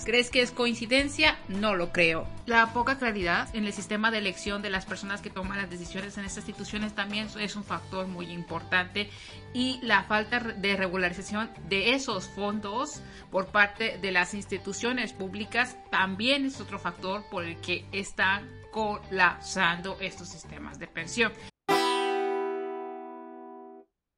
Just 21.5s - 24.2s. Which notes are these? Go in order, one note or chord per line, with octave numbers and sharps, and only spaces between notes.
B3 E4 G4